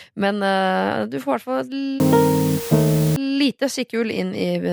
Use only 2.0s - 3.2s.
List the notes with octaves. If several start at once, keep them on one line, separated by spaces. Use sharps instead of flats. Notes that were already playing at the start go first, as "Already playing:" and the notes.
Already playing: G2 D#3 A3 C4
A#4
D#2 D#3 A3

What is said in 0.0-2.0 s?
Men uh, du får i hvert fall et